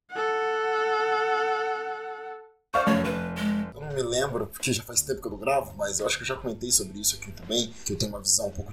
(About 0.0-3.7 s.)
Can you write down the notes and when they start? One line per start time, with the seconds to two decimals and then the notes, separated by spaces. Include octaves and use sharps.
0.12 A4 F#5
2.74 C5 D5 F5 C#6
2.87 F1 F#2 C#5
3.05 F1 B4
3.37 G#3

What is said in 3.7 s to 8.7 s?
Eu não me lembro, porque já faz tempo que eu não gravo, mas eu acho que eu já comentei sobre isso aqui também, que eu tenho uma visão um pouco